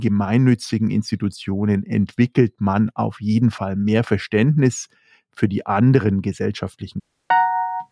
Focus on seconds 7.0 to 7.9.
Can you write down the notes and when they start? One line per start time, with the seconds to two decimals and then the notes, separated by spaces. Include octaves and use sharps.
7.30 F#5 A#5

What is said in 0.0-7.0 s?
gemeinnützigen Institutionen entwickelt man auf jeden Fall mehr Verständnis für die anderen gesellschaftlichen